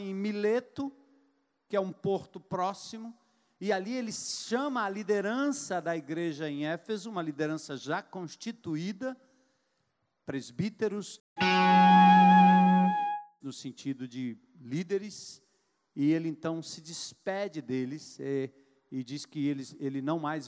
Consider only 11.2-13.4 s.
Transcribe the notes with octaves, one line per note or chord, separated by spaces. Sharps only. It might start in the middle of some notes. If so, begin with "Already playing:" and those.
F#3 G#5